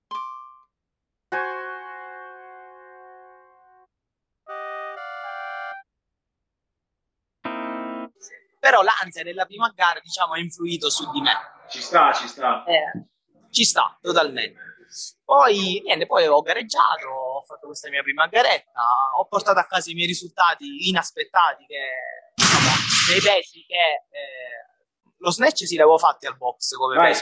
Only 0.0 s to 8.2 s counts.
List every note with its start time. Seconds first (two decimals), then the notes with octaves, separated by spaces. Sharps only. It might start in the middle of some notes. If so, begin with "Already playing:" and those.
0.11 C6 D6
1.32 F#4 C5 G#5 C#6
4.49 G4 D#5 F#5
4.96 D5 F5 F#5
5.25 G5
7.45 A#3 C4 D#4 E4